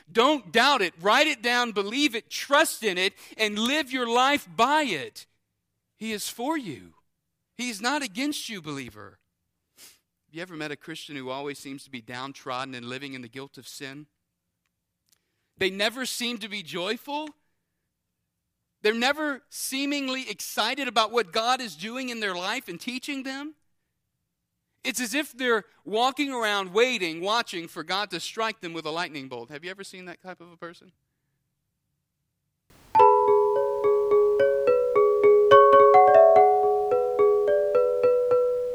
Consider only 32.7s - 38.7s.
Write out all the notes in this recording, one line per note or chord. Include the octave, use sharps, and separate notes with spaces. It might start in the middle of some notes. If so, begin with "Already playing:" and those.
A5
G#4 B4 B5
G#4
C#5
G#4
G#4
C#5
B4
G#4
G#4
G#4 C#5 C#6
C#5 C#6
G#4
F#5
D5
E5
G#4 F#5
G#4
B4
G#4
D5
B4
B4
B4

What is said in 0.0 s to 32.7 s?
Don't doubt it. Write it down, believe it, trust in it, and live your life by it. He is for you, he's not against you, believer. Have you ever met a Christian who always seems to be downtrodden and living in the guilt of sin? They never seem to be joyful. They're never seemingly excited about what God is doing in their life and teaching them. It's as if they're walking around waiting, watching for God to strike them with a lightning bolt. Have you ever seen that type of a person?